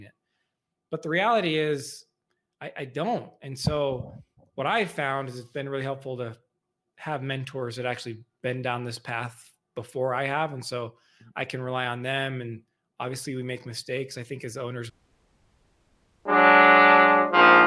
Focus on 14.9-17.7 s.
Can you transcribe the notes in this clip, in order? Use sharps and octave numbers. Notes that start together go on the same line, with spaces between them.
F#3 G#3 D4
A#1 G#2 F3